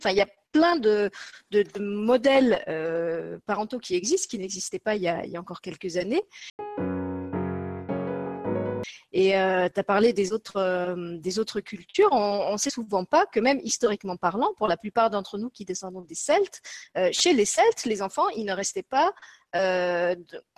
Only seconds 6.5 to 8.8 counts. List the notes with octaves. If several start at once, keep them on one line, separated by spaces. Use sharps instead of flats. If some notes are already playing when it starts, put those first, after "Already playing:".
G#4
F#2 F#3 C#4 B4
F#2 C#3 F#3 C#4
F#1 F#2 C#3 F#3 C#4 C#5
B4
G#4
G#1 G#2 F#3 B3 B4
C#5
B4